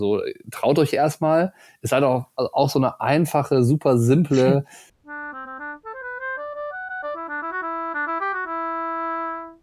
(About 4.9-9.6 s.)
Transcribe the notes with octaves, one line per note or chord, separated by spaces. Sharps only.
D4
C4
C4
D4
A4
C5
B4
C5
D5
D5
F#5
F#5
D5
E4
D4
E4
F#4
E4
D4
E4
G4
F#4
E4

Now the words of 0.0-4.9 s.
So, traut euch erstmal. Ist halt auch, auch so eine einfache, super simple